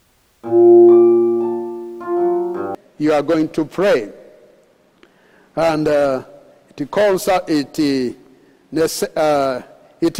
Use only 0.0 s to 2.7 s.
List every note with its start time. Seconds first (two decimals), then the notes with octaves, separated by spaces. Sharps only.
0.44 A#2
0.88 D6
1.40 A5
2.00 F4
2.17 F#3
2.54 G2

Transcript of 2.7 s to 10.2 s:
you are going to pray. And uh, it calls out, it, uh, it